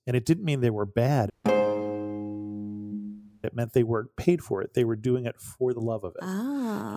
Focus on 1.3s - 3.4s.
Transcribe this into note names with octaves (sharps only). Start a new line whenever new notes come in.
G#2 C5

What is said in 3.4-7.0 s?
It meant they weren't paid for it. They were doing it for the love of it. Oh.